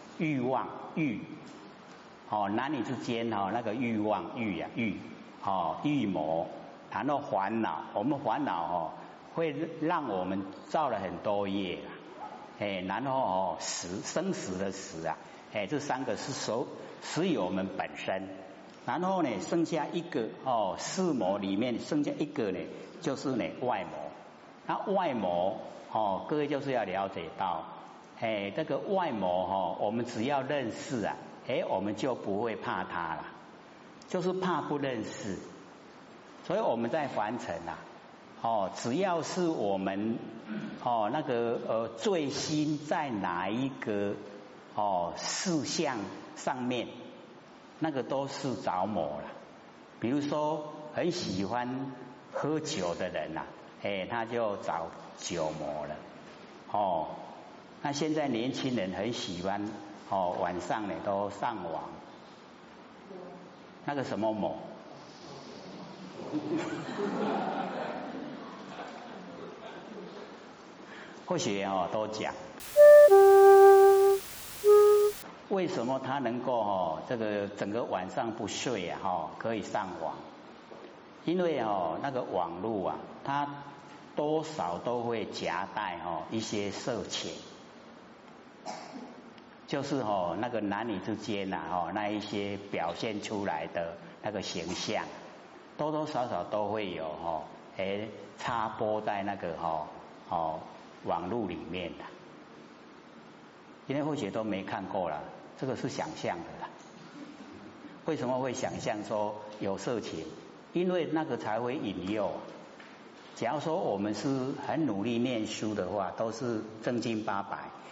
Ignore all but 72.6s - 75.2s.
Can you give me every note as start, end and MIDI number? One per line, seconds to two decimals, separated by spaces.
72.77 73.08 74
73.10 74.14 67
74.65 75.06 68